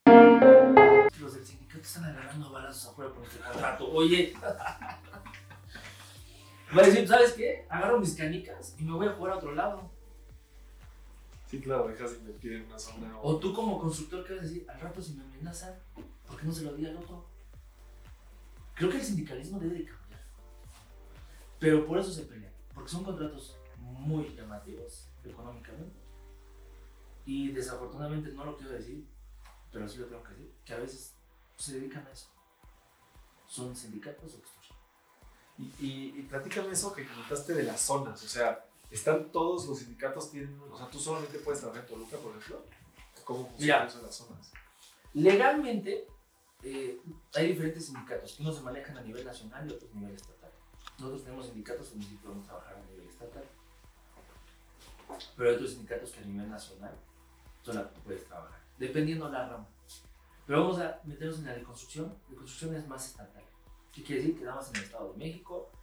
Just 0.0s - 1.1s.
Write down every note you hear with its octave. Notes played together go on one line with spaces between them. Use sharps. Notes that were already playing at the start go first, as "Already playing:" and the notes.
A#3
C4
G#4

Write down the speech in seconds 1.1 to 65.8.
que los del sindicato están agarrando balazos afuera por nuestro contrato. Oye, Va a decir, ¿sabes qué? Agarro mis canicas y me voy a jugar a otro lado. Sí, claro, dejas de invertir en una zona. O tú como constructor, ¿qué vas a decir? Al rato si me amenazan, ¿por qué no se lo di al otro? Creo que el sindicalismo debe de cambiar. Pero por eso se pelean. Porque son contratos muy llamativos económicamente. Y desafortunadamente no lo quiero decir, pero sí lo tengo que decir, que a veces se dedican a eso. Son sindicatos o construcción. Y, y, y platícame eso que comentaste de las zonas, o sea, ¿están todos los sindicatos tienen, o sea, tú solamente puedes trabajar en Toluca, por ejemplo? ¿Cómo funciona Mira. eso de las zonas? Legalmente, eh, hay diferentes sindicatos, que unos se manejan a nivel nacional y otros a nivel estatal. Nosotros tenemos sindicatos donde sí podemos trabajar a nivel estatal. Pero hay otros sindicatos que a nivel nacional solo puedes trabajar, dependiendo la rama. Pero vamos a meternos en la de construcción. La construcción es más estatal. ¿Qué quiere decir? Que nada más en el Estado de México,